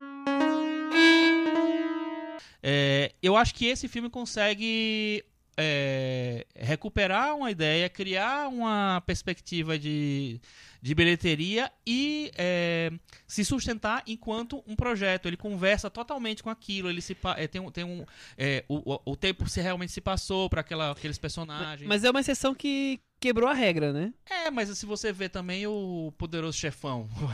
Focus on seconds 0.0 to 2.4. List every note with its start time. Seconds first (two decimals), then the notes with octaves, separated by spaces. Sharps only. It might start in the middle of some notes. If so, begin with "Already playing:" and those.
Already playing: C#4
0.27 C#4
0.40 D#4
0.93 E4
1.46 D#4
1.55 E4